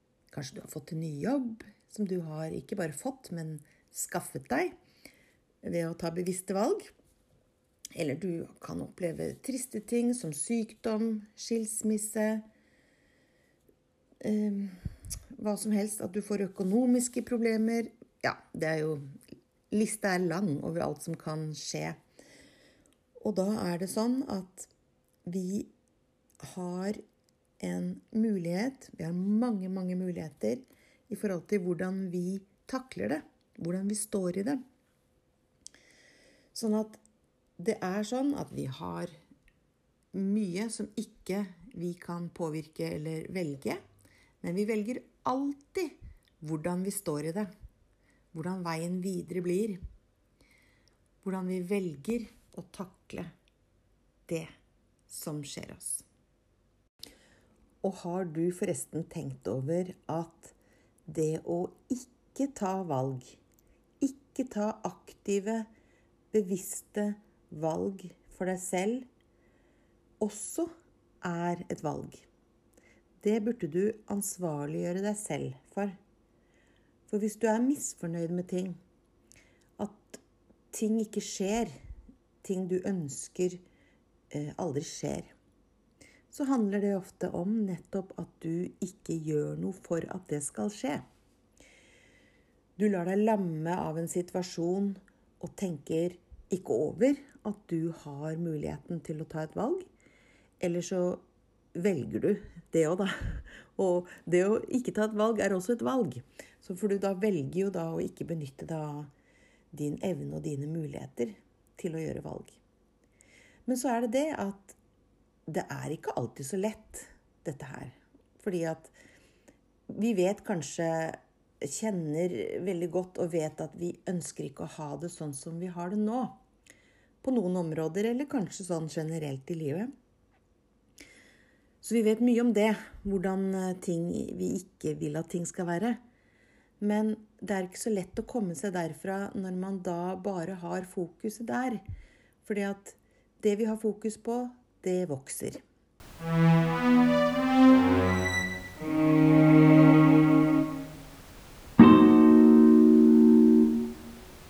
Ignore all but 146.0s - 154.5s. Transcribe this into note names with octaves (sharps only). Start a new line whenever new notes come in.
E3
B3
D5
C4
F#2
B6
D#3 C#4
A#3 D#4 F#4 A4 C5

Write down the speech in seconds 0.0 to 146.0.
Kanskje du har fått en ny jobb som du har ikke bare fått, men skaffet deg ved å ta bevisste valg. Eller du kan oppleve triste ting som sykdom, skilsmisse eh, Hva som helst. At du får økonomiske problemer. Ja, det er jo Lista er lang over alt som kan skje. Og da er det sånn at vi har en mulighet, vi har mange, mange muligheter i forhold til hvordan vi takler det. Hvordan vi står i det. Sånn at det er sånn at vi har mye som ikke vi kan påvirke eller velge. Men vi velger alltid hvordan vi står i det hvordan veien videre blir. Hvordan vi velger å takle det som skjer oss. Og har du forresten tenkt over at det å ikke ta valg, ikke ta aktive, bevisste valg for deg selv, også er et valg? Det burde du ansvarliggjøre deg selv for. For hvis du er misfornøyd med ting, at ting ikke skjer, ting du ønsker eh, aldri skjer, så handler det ofte om nettopp at du ikke gjør noe for at det skal skje. Du lar deg lamme av en situasjon og tenker ikke over at du har muligheten til å ta et valg. Eller så velger du det òg, da. Og det å ikke ta et valg er også et valg. Så for du da velger jo da å ikke benytte da din evne og dine muligheter til å gjøre valg. Men så er det det at det er ikke alltid så lett, dette her. Fordi at vi vet kanskje Kjenner veldig godt og vet at vi ønsker ikke å ha det sånn som vi har det nå. På noen områder, eller kanskje sånn generelt i livet. Så vi vet mye om det, hvordan eh, ting vi ikke vil at ting skal være. Men det er ikke så lett å komme seg derfra når man da bare har fokuset der. Fordi at det vi har fokus på, det vokser.